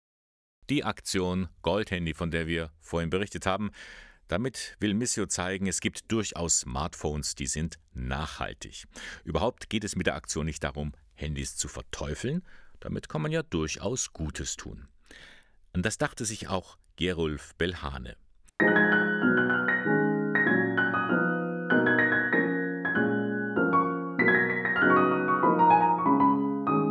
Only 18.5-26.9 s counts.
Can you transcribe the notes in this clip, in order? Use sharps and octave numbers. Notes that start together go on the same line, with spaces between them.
F3 G#3 D#4 A#6
F#6
G#6
F#6
B2 F#3 B3 F6
F#6
F#6
F6
A#6
D#3 G#3 C#4
A#6
A#2 F#3 C#4 G#6
F#6
D#6
F3 B3 D#4 F6
B2 A#3 D#4 F#6
G#6
A#6
G#6
F3 A#3 C#4 A#6
G#6
A#2 G#3 C#4 F#6
F3 A#3 C#4 F6
C#6
B2 F#3 A#3 B6
G#6
A#6
B6
A#6
F6
C#3 F#3 B3 D#4 F#6
C#6
D#6
D#6
C#6
F3 A#3 D#4 B5
A#5
G#5
A#5
C#6
C#3 G#3 C#4 B5
B5
D#3 G#3 C#4 D#6